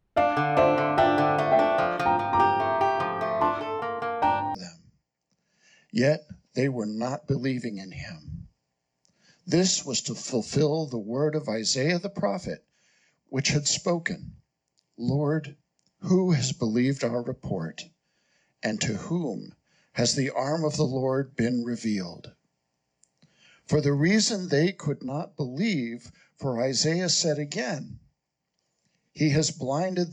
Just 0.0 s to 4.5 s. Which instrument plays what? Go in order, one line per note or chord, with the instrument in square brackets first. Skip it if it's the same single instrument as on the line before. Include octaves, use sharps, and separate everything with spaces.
[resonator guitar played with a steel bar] D4 [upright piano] D5 F5
[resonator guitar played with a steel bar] D3
[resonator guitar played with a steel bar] D4 [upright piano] C5 E5
[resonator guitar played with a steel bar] D3
[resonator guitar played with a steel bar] D4 [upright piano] E5 G5
[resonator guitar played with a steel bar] D3
A3
[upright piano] E5 G5
[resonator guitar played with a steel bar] D4
F3
F3
[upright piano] G5 A#5
[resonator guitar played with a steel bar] F3
[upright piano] A#5 D6
[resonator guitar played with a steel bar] G4
A3
G4
F3
A3
[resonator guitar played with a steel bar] D4 [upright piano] A5 C6
[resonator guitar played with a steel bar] A4
A#3
A#3
[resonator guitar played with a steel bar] D4 [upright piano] G5 A#5